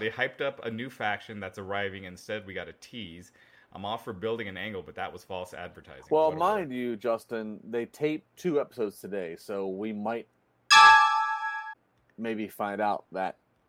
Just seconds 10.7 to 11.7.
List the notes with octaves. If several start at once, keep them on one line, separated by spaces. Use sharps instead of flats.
G#5 A5 D6 E6 G#6